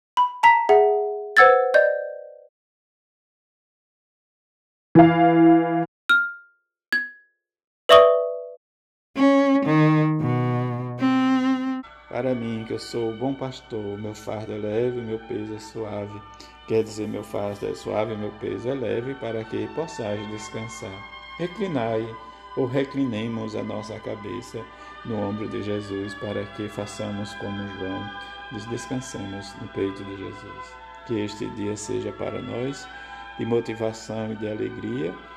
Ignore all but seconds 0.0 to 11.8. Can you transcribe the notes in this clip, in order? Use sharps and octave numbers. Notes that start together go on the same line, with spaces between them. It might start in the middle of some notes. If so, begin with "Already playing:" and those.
B5
A5 A#5 B6
G#4 E5 F#5
B4 C5 F#5 E6 G#6 A6
D5 D#5 G6
E3 F5
F6
G#6
B4 D5 E5 C#6 D#6 G7
C#4
D#3
B2
C4